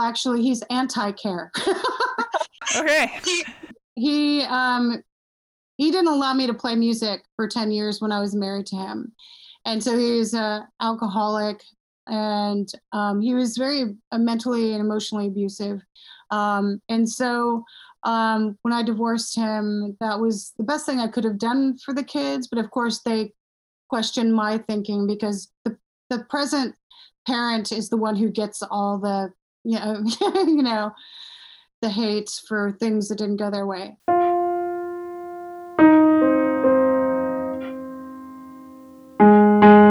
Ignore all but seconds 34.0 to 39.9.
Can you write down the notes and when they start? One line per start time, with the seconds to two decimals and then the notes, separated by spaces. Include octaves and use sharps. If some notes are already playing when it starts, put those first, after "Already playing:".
34.08 F4
35.79 D#4
36.21 C4
36.64 C4
39.20 G#3
39.62 G#3